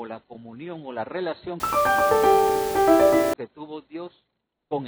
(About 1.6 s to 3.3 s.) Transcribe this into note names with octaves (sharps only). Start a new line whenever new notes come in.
E6
D5 D6
G5 G6
D5 D6
A4 A5
G4 G5
G4 G5
E4 E5
D5
E4 E5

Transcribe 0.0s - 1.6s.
o la comunión o la relación